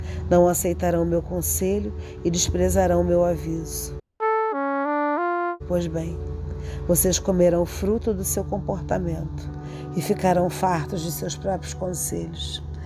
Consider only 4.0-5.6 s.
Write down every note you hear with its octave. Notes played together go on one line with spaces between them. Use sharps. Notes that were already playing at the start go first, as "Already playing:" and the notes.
A4
C#4
D4
F4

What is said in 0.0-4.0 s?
Não aceitarão o meu conselho e desprezarão o meu aviso.